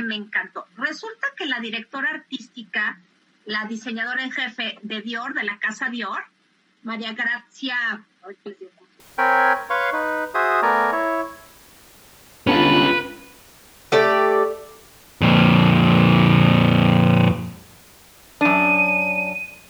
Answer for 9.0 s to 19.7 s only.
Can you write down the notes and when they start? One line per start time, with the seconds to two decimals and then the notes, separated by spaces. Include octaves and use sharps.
9.18 C4 A#4 C#5 G5 G#5 B5
9.70 B4 C#5 F5 C6 C#6
9.93 D#4 B4
10.35 F#4 G#4 C5 E5 D#6
10.62 A3 B3 A#4 D5 G#5 A#5
10.92 E4 C#5
12.47 G1 C#4 F4 B4
13.92 A3 G4 D5
15.21 F2 A#2
18.41 F#2 D4 D#7